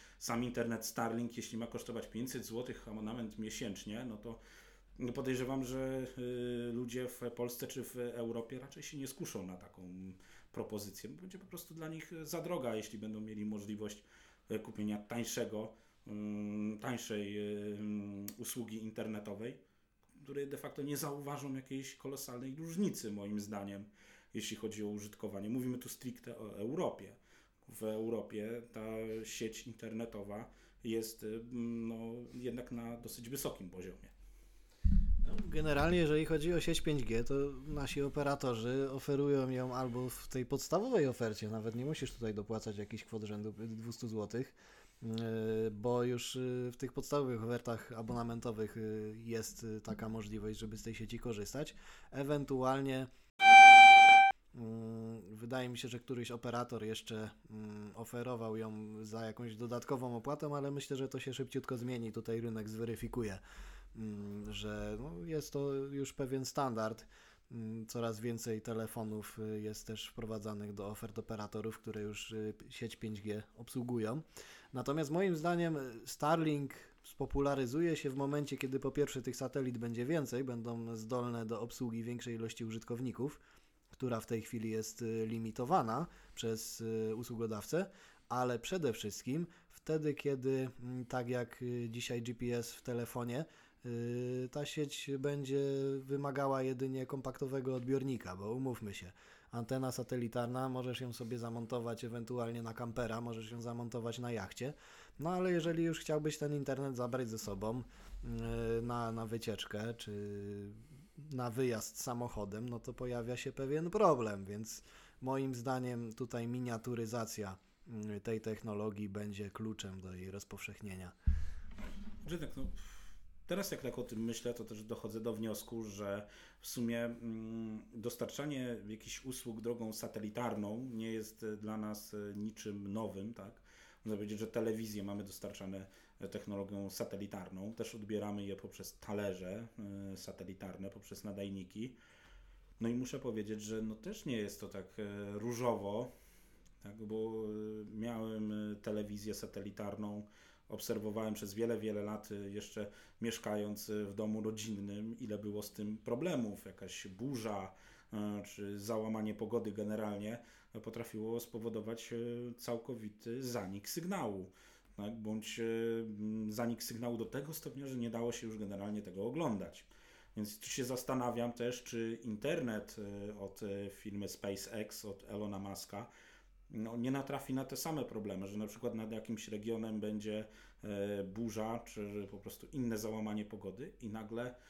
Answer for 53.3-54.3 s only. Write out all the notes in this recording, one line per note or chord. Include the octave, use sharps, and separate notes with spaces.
G5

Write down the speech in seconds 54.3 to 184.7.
mm, wydaje mi się, że któryś operator jeszcze mm, oferował ją za jakąś dodatkową opłatę, ale myślę, że to się szybciutko zmieni. Tutaj rynek zweryfikuje mm, że no, jest to już pewien standard. Mm, coraz więcej telefonów y, jest też wprowadzanych do ofert operatorów, które już y, sieć 5G obsługują. Natomiast moim zdaniem Starlink spopularyzuje się w momencie, kiedy po pierwsze tych satelit będzie więcej, będą zdolne do obsługi większej ilości użytkowników, która w tej chwili jest y, limitowana przez usługodawcę, ale przede wszystkim wtedy, kiedy mm, tak jak dzisiaj GPS w telefonie Yy, ta sieć będzie wymagała jedynie kompaktowego odbiornika, bo umówmy się, antena satelitarna możesz ją sobie zamontować ewentualnie na kampera, możesz ją zamontować na jachcie, no ale jeżeli już chciałbyś ten internet zabrać ze sobą yy, na, na wycieczkę czy na wyjazd samochodem, no to pojawia się pewien problem, więc moim zdaniem tutaj miniaturyzacja tej technologii będzie kluczem do jej rozpowszechnienia. Że no Teraz jak tak o tym myślę, to też dochodzę do wniosku, że w sumie mm, dostarczanie jakichś usług drogą satelitarną nie jest dla nas e, niczym nowym, tak? Można powiedzieć, że telewizję mamy dostarczane e, technologią satelitarną, też odbieramy je poprzez talerze e, satelitarne, poprzez nadajniki. No i muszę powiedzieć, że no też nie jest to tak różowo, tak, bo miałem telewizję satelitarną obserwowałem przez wiele, wiele lat, y, jeszcze mieszkając w domu rodzinnym, ile było z tym problemów. Jakaś burza czy załamanie pogody generalnie potrafiło spowodować całkowity zanik sygnału. Tak? Bądź zanik sygnału do tego stopnia, że nie dało się już generalnie tego oglądać. Więc tu się zastanawiam też, czy internet od firmy SpaceX, od Elona Muska, no, nie natrafi na te same problemy, że na przykład nad jakimś regionem będzie e, burza, czy po prostu inne załamanie pogody i nagle